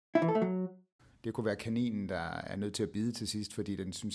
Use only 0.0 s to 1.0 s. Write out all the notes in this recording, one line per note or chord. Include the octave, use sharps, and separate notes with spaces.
E4
E3
A4
A3
F#3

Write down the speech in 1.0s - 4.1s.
det kunne være kaninen, der er nødt til at bide til sidst, fordi den synes